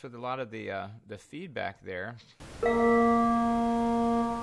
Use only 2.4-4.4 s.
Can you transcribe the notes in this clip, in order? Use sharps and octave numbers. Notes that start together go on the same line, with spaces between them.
A#3 A#4 F5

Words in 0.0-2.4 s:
with a lot of the uh, the feedback there.